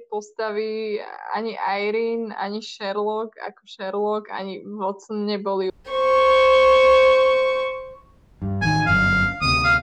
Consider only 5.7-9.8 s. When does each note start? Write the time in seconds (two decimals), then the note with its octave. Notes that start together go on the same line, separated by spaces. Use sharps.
5.91 C5 C#6
8.42 G2
8.62 A1 D#3 G#5
8.87 G1 F#2 D3 F5
9.42 D2 C3 D#6
9.65 F5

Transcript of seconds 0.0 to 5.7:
postavy, ani Irene, ani Sherlock, ako Sherlock, ani Watson neboli